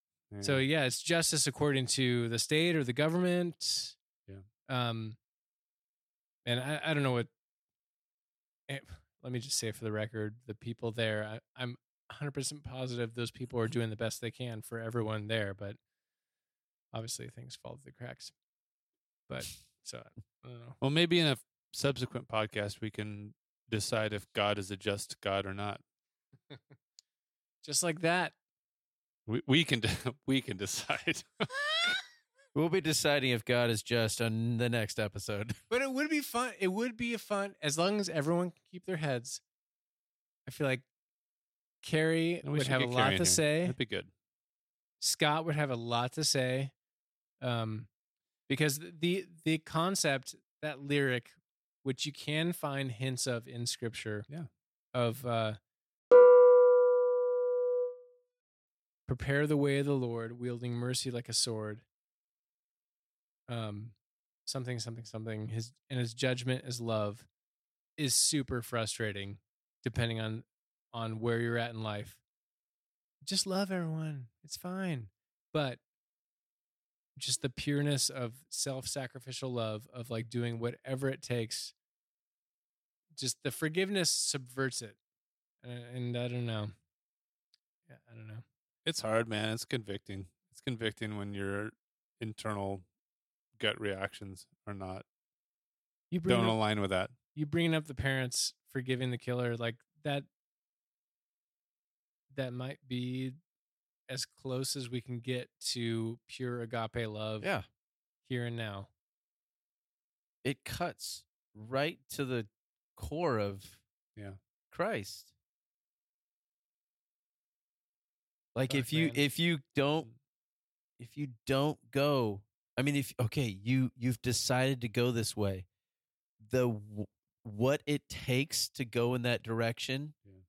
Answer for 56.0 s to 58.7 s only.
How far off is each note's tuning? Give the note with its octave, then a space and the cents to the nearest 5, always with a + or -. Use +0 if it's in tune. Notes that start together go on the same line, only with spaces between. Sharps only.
B4 +0 D6 +0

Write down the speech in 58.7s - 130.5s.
prepare the way of the Lord, wielding mercy like a sword. Um, something, something, something. His and his judgment is love is super frustrating, depending on on where you're at in life. Just love everyone; it's fine. But just the pureness of self-sacrificial love, of like doing whatever it takes. Just the forgiveness subverts it, and, and I don't know. Yeah, I don't know. It's hard, man. It's convicting. It's convicting when your internal gut reactions are not You don't up, align with that. you bringing up the parents forgiving the killer like that. That might be as close as we can get to pure agape love Yeah. here and now. It cuts right to the core of Yeah. Christ. Like Fuck, if you man. if you don't if you don't go I mean if okay you you've decided to go this way the what it takes to go in that direction Yeah.